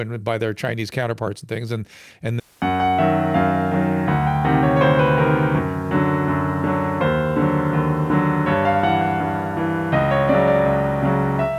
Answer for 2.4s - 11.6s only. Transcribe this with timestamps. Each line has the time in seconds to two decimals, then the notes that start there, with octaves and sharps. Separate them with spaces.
2.62 F#2 F#5
2.80 F#5
2.98 D#3 F#3 E5
3.34 F#2 F5
3.71 D#3 F#3
4.07 D2 F#5
4.27 G5
4.44 C3 D#3 F#5
4.63 C#5
4.76 C#5
4.81 D2 C5
4.99 B4
5.18 C3 D#3 A#4
5.54 F#2
5.91 D3 F#3
6.28 F#2
6.64 D3 F#3
7.00 D#2 C5
7.36 D3 F#3
7.73 D#2
8.10 D3 F#3
8.46 G2 C#5
8.65 F5
8.83 E3 F#5
9.01 F#5
9.20 G2
9.57 E3
9.92 C#2 D#5
10.11 C#5
10.29 C#3 F#3 D5
10.48 D5
10.66 C#2
11.02 C#3 F#3
11.39 E5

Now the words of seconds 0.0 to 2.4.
and by their Chinese counterparts and things, and and